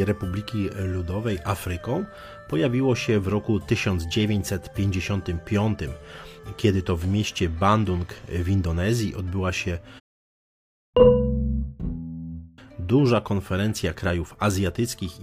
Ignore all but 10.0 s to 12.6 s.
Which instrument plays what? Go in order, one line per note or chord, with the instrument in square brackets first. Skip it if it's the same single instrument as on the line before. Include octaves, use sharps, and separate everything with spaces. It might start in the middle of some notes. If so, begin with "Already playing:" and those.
[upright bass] C2 A3 [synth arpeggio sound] B4
[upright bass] E2